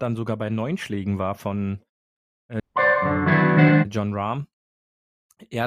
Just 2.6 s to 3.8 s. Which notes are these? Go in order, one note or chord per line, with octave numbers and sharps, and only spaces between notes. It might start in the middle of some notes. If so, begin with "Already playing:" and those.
C5 D5 F#5 B5
F#2 D3
D#3 F#3 B3 D4 E4
D#3 G#3 D4 C5 F#5